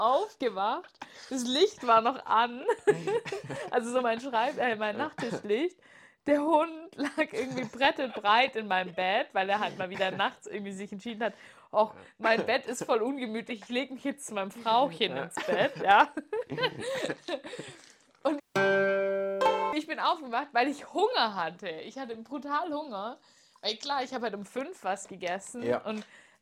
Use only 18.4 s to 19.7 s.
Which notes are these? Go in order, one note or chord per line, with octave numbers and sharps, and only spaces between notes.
G3
A4 C5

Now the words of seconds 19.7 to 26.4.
ich bin aufgewacht, weil ich Hunger hatte. Ich hatte brutal Hunger. Weil klar, ich habe halt um fünf was gegessen Ja. und